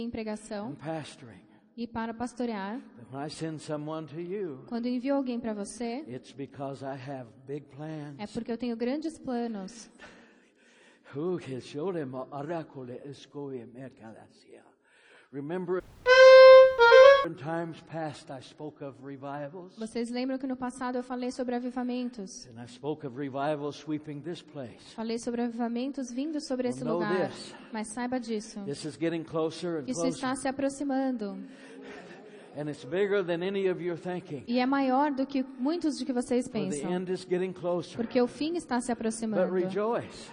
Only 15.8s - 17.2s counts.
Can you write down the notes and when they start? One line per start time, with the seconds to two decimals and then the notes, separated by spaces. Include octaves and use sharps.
16.08 C5
16.80 A#4
16.91 C5
17.04 C#5